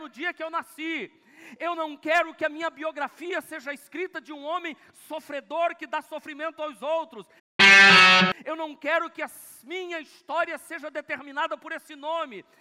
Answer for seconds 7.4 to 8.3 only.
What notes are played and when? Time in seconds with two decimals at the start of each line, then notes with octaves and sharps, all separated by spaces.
7.60 G3
7.90 F#3